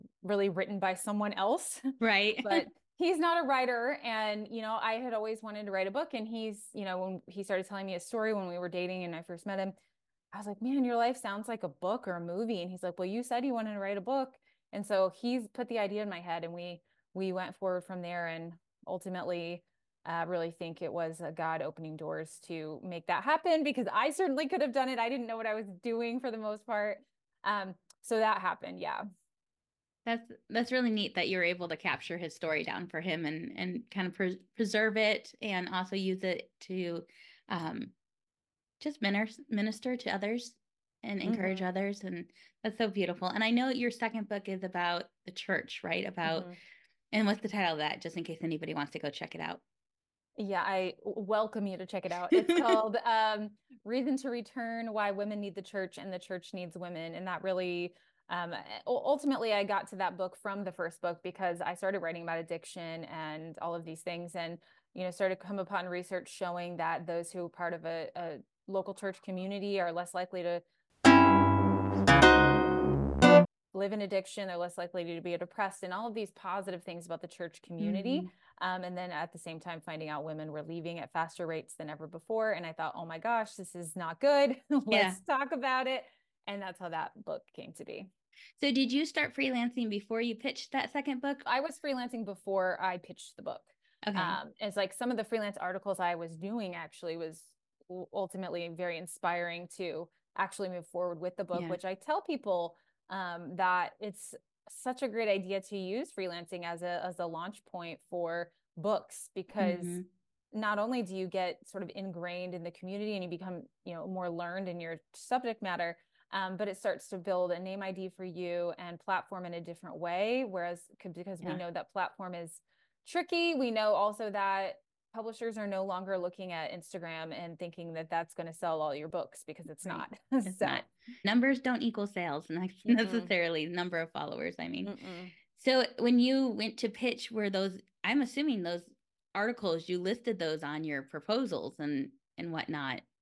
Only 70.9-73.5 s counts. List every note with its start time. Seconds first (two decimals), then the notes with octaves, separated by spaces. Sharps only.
71.05 G2 C4 C#4 E4
72.07 C#2 C#3 E3
72.22 D#4 F#4 C5
73.22 F3 B3 D4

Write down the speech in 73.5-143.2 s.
live in addiction they're less likely to be depressed and all of these positive things about the church community mm-hmm. um, and then at the same time finding out women were leaving at faster rates than ever before and i thought oh my gosh this is not good let's yeah. talk about it and that's how that book came to be so did you start freelancing before you pitched that second book? I was freelancing before I pitched the book. Okay. Um, it's like some of the freelance articles I was doing actually was ultimately very inspiring to actually move forward with the book, yeah. which I tell people um, that it's such a great idea to use freelancing as a as a launch point for books because mm-hmm. not only do you get sort of ingrained in the community and you become you know more learned in your subject matter um, but it starts to build a name ID for you and platform in a different way. Whereas because yeah. we know that platform is tricky, we know also that publishers are no longer looking at Instagram and thinking that that's going to sell all your books because it's right. not. It's so. not. Numbers don't equal sales necessarily. Mm-hmm. Number of followers. I mean, Mm-mm. so when you went to pitch, were those? I'm assuming those articles you listed those on your proposals and and whatnot.